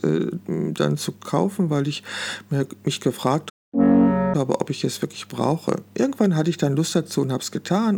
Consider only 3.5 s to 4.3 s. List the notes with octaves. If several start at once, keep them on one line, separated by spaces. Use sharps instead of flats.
D#2 C#3 F#3 A#3 C#4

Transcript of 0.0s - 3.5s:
äh, dann zu kaufen, weil ich mir, mich gefragt